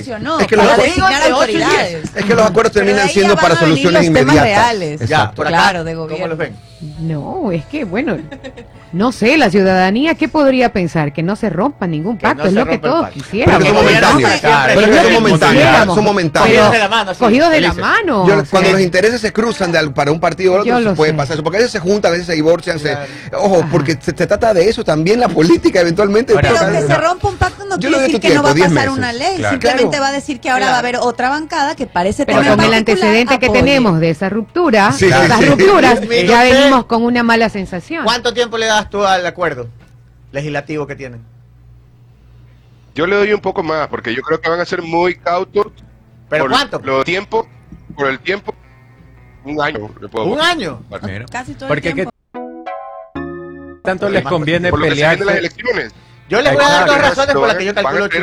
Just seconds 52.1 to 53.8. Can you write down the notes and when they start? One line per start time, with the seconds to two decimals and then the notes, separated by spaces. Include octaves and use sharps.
52.34 B3 E4 B4 F#5
52.66 C#5 E5 F#5 G5 C6
53.15 E2 C#4 F4 C#5 D#6 A6